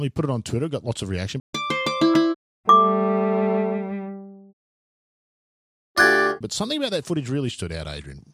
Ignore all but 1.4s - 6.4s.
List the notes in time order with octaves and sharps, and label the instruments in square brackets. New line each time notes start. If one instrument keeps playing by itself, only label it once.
[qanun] D6
C5
D6
E4
E4
[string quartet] G3 [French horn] A3 [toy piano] D6
[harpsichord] D2 F4 [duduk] G4 [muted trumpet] D5 [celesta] D6 F#6 G#6